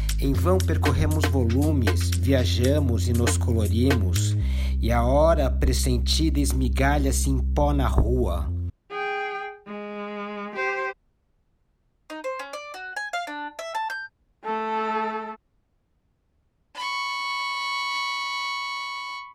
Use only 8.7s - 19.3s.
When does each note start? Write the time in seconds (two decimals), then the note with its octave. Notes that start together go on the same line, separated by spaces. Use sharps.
8.91 G#4 G5
9.67 G#3
10.56 G4 C5
12.10 D#4
12.24 C5
12.39 C#4
12.53 D5
12.74 F#4
12.96 G#5
13.13 F5
13.27 D4
13.59 E5
13.75 A5
13.90 G6
14.44 A3 A4
16.75 B5 C#6